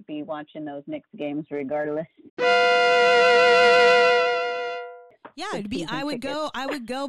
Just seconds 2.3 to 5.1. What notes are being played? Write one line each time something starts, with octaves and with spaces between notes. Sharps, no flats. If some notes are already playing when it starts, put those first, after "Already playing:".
B4 F5